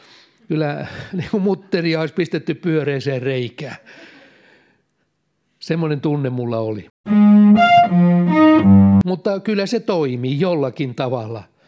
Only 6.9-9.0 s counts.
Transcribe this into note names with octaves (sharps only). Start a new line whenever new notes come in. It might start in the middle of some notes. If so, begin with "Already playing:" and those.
G#3
F5
F3
D#4
G2